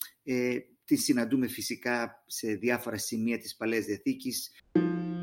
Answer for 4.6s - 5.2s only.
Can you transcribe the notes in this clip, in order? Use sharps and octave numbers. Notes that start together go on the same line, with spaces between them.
F3